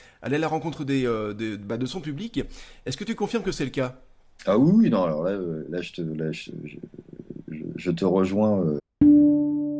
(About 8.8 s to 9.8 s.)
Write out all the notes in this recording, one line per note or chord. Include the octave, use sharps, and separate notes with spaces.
D4